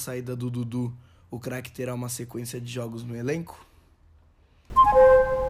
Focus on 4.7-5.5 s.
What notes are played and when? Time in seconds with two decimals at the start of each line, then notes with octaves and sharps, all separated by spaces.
4.76 C6
4.85 G#5
4.94 C5